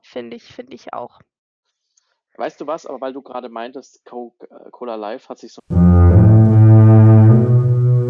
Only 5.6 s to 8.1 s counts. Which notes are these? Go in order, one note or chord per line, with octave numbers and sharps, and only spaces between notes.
F2
A2
A2
B2
B2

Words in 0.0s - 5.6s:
find ich, ich auch. Weißt du was, aber weil du gerade meintest, Coke, äh, Cola Live hat sich so